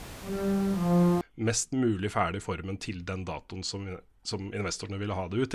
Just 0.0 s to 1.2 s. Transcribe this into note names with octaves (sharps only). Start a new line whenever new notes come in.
G3
F3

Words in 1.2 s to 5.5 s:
mest mulig ferdige formen til den datoen som, som investorene ville ha det ut.